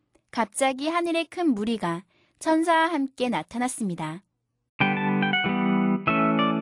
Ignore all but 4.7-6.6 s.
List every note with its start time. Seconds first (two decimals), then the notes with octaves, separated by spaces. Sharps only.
4.80 D3 G3 B3 G5
4.97 A5
5.22 G5
5.33 F#5
5.44 E3 G3 B3
6.07 E3 A3 C#4 E5
6.39 D5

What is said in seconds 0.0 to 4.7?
갑자기 하늘의 큰 무리가 천사와 함께 나타났습니다.